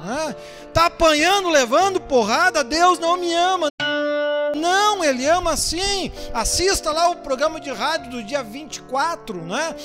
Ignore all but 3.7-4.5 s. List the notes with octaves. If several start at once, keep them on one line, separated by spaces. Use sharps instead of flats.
D4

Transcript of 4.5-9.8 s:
Não, Ele ama sim. Assista lá o programa de rádio do dia 24, né?